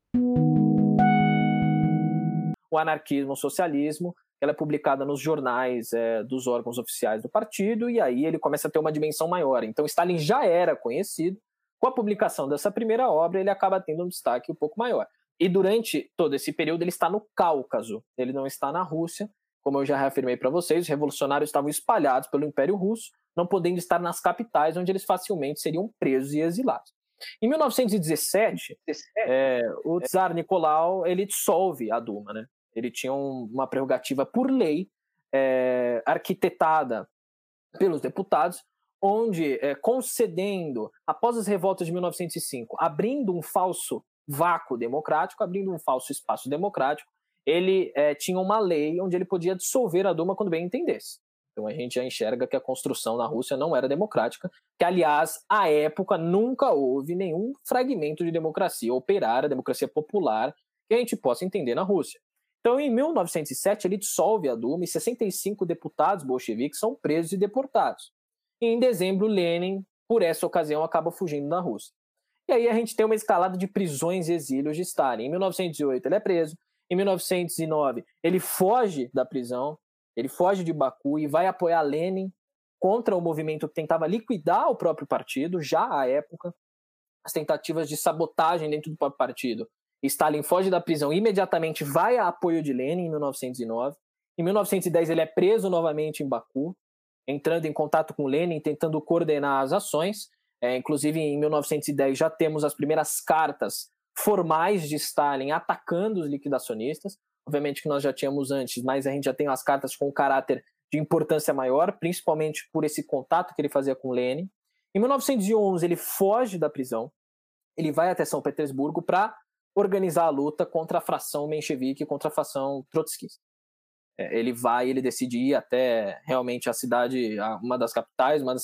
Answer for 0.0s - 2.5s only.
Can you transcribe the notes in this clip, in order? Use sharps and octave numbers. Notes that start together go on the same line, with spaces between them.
B3
D#3
G#3
G#3
G#3 F#5
D#3
B3
D#3
E3